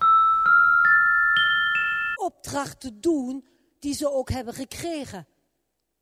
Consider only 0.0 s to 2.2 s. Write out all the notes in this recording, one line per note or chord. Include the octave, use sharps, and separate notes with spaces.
E6
F6
A6
G7
E7